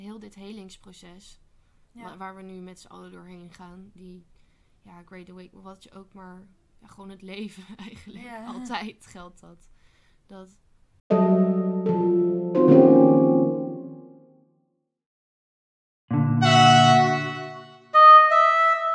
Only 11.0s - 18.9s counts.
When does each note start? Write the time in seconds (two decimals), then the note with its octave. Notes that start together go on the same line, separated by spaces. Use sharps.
11.10 F#3 G3 A4 D#5 E5
11.86 F3 A4
12.55 C4 D#4 F4 F#4 C5
12.68 D#3 F3 A#3 C4 C#4 G4
16.11 A#2 D3
16.42 F#4 E5 F#5
17.94 D#5
18.31 E5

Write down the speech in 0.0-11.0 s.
heel dit helingsproces. ja. Wa- waar we nu met z'n allen doorheen gaan. Die, ja, Great Awake, wat je ook maar, ja, gewoon het leven eigenlijk. Ja. Altijd geldt dat. Dat